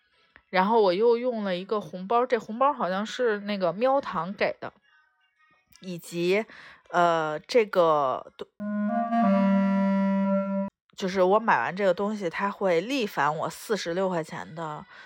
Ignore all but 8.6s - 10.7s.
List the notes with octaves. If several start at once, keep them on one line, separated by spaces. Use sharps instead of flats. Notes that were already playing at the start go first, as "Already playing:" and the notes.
Already playing: G#3
A#3
A#3
G3
G3